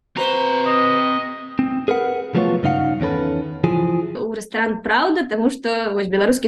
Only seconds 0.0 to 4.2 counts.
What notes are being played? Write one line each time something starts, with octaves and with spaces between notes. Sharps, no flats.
C4 F#4 B4 C5 A#5
D#5
C4
G#4 A#4 B4 F#5
F3 F#3 A3 B3 F4 C#5
G2 C#3 D#4 F5 F#5
E2 D#3 C#4 A4 B4
E3 F3 G#4